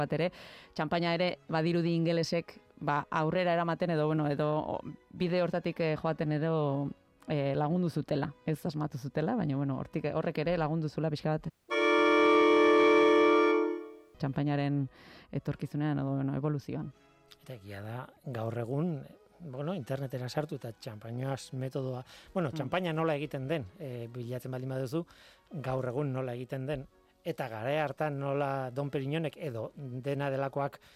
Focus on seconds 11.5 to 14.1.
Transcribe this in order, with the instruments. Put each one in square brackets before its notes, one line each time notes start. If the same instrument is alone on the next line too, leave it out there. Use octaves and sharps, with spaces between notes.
[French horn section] D#4 F4 A4 [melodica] A#4 D5 C#6